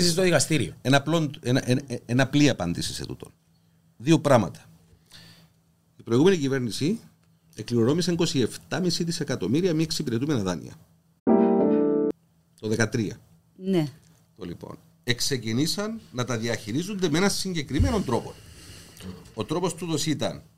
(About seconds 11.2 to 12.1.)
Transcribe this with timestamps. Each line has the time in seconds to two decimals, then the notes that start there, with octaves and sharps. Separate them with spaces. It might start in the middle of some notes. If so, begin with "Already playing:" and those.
11.27 G3 A#3 E4 G4
11.58 E3 A3 D4 A4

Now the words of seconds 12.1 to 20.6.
Το 2013. Ναι. Το λοιπόν. Εξεκινήσαν να τα διαχειρίζονται με έναν συγκεκριμένο τρόπο. Ο τρόπος τούτος ήταν